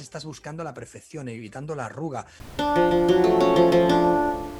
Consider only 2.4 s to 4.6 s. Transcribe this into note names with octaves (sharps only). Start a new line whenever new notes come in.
D4
F3
F3
F#3
A3
C#4
F3
F3
D4